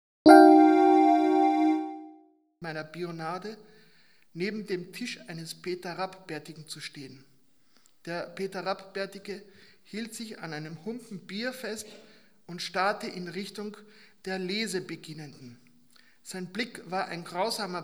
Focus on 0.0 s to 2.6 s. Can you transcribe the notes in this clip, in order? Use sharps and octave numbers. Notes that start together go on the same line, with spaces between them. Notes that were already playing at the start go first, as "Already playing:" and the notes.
D#4 F#4 F5 G5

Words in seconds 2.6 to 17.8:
meiner Bionade neben dem Tisch eines Peter Rappbärtigen zu stehen. Der Peter Rappbärtige hielt sich an einem Humpen Bier fest und starrte in Richtung der Lesebeginnenden. Sein Blick war ein grausamer